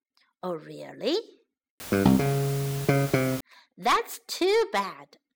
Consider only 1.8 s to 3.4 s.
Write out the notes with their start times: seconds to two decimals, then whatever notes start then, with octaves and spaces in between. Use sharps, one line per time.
1.92 G2
2.05 C2
2.19 C#3
2.89 C#3
3.13 C3